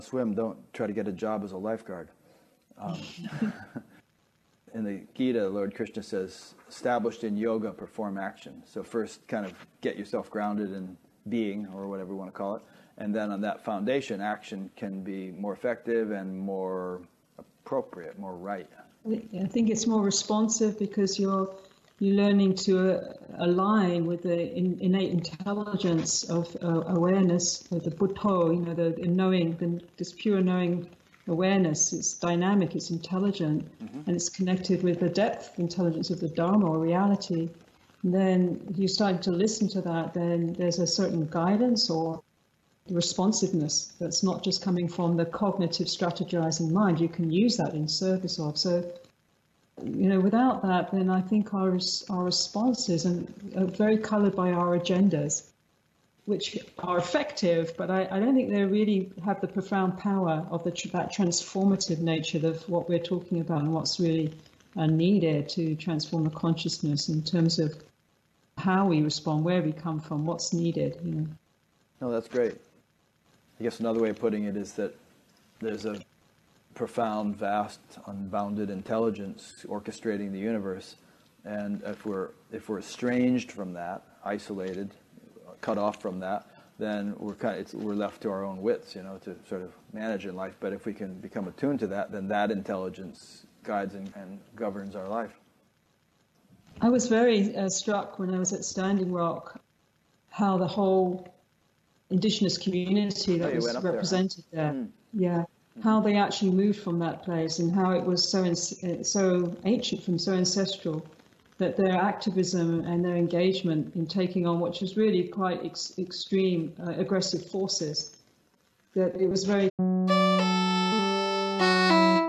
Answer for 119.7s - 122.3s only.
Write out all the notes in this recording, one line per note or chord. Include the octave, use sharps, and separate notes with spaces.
F#3
D5
A4
A3
G3
F#3 F#4
E4